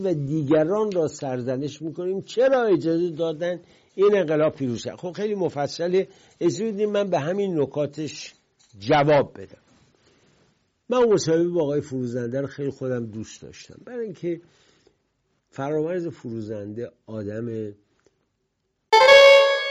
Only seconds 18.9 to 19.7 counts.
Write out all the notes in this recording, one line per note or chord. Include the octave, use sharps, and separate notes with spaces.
A4
C5
C#5